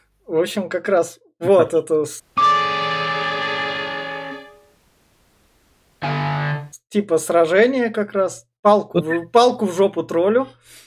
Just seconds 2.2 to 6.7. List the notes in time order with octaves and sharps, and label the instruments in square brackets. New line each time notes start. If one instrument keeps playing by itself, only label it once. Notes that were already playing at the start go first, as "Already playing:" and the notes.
[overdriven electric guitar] C#4 A4 [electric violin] G#4 D5 [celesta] D6
[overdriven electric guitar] D3 G#5